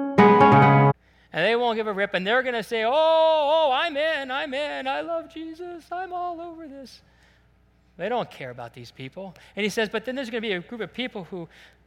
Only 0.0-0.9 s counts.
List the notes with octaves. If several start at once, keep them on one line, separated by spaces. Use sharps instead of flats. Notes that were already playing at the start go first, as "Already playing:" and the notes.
Already playing: C#4
G#3 B3
C#4
C#3
B3